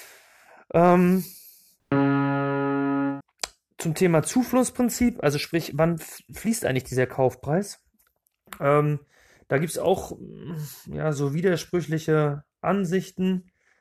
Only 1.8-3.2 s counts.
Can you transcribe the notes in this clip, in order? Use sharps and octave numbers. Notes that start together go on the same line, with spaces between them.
C#3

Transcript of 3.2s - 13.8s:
zum Thema Zuflussprinzip, also sprich, wann fließt eigentlich dieser Kaufpreis? Ähm, da gibt es auch ja, so widersprüchliche Ansichten.